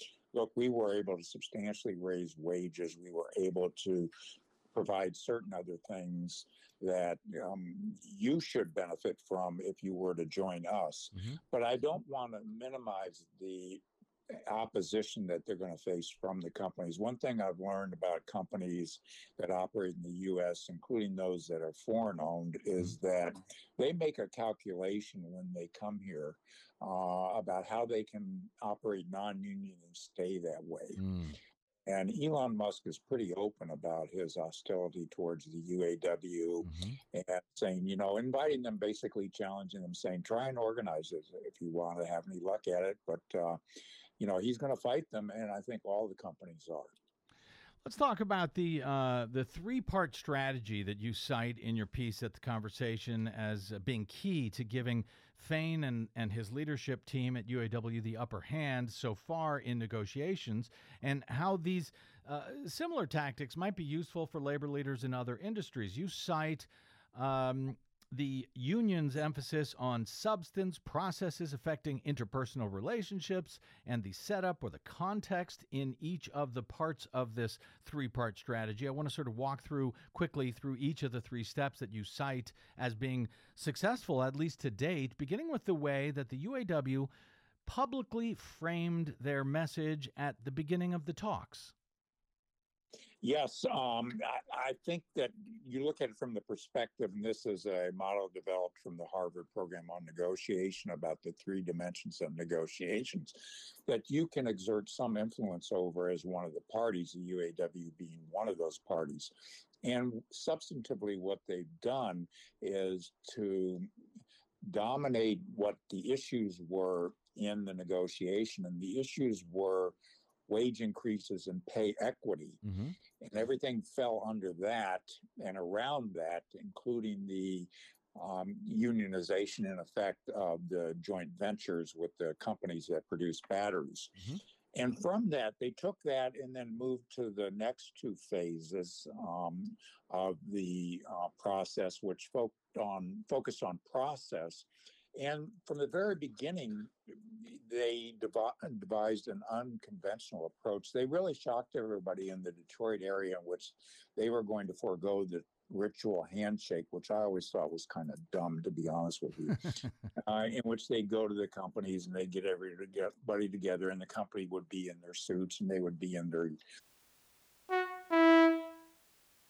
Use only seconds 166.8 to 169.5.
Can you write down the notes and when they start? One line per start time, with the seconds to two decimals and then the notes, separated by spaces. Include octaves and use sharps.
167.70 F#4
168.11 E4